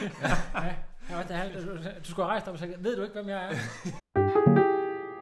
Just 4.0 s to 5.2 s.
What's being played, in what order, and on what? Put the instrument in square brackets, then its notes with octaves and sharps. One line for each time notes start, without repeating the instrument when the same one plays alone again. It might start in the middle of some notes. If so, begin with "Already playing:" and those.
[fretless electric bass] G2 [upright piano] G4
[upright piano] G#4
[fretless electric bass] D3 F#3 A#3
[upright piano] G4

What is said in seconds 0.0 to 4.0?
ja, ja, ja, der, du, du skulle have rejst dig op og sagt, ved du ikke, hvem jeg er?